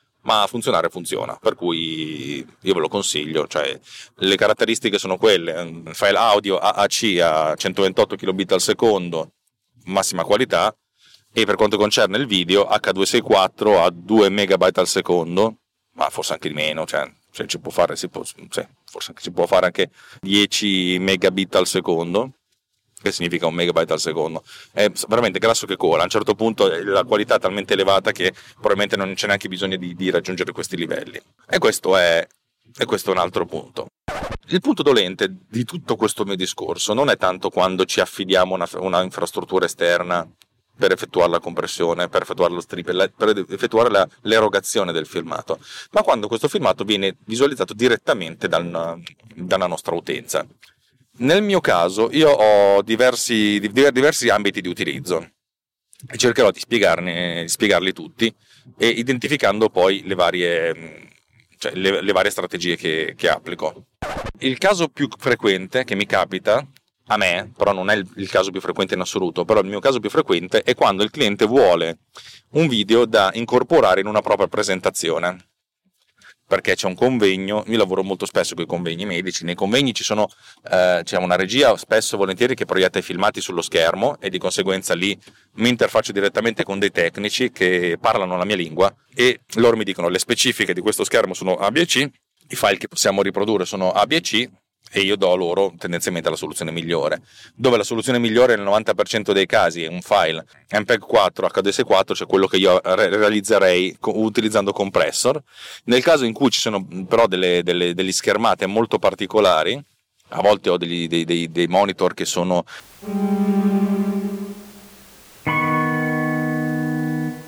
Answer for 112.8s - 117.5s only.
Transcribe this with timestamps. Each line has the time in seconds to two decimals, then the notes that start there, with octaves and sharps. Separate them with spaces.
113.06 G3 G#3 F4 G4
115.47 D#3 B3 B5 C#6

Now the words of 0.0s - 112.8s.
ma funzionare funziona. Per cui io ve lo consiglio cioè, le caratteristiche sono quelle. File audio AAC a 128 kbit al secondo massima qualità e per quanto concerne il video H264 a 2 MB al secondo, ma forse anche di meno, cioè, cioè ci può fare, può, cioè, forse si può fare anche 10 megabit al secondo che significa un megabyte al secondo. È veramente grasso che cola. A un certo punto la qualità è talmente elevata che probabilmente non c'è neanche bisogno di, di raggiungere questi livelli. E questo è, e questo è un altro punto. Il punto dolente di tutto questo mio discorso non è tanto quando ci affidiamo una, una infrastruttura esterna per effettuare la compressione, per effettuare lo strip, per effettuare la, l'erogazione del filmato, ma quando questo filmato viene visualizzato direttamente dal, dalla nostra utenza. Nel mio caso io ho diversi, diversi ambiti di utilizzo e cercherò di, di spiegarli tutti e identificando poi le varie, cioè le, le varie strategie che, che applico. Il caso più frequente che mi capita a me, però non è il, caso più frequente in assoluto, però il mio caso più frequente è quando il cliente vuole un video da incorporare in una propria presentazione. Perché c'è un convegno, io lavoro molto spesso con i convegni medici, nei convegni ci sono, eh, c'è una regia spesso e volentieri che proietta i filmati sullo schermo e di conseguenza lì mi interfaccio direttamente con dei tecnici che parlano la mia lingua e loro mi dicono le specifiche di questo schermo sono A, B e C, i file che possiamo riprodurre sono A, B e C, e io do loro tendenzialmente la soluzione migliore. Dove la soluzione migliore nel 90% dei casi è un file MPEG 4 HDS4, cioè quello che io re- realizzerei co- utilizzando compressor. Nel caso in cui ci sono però delle, delle, delle schermate molto particolari, a volte ho degli, dei, dei, dei, monitor che sono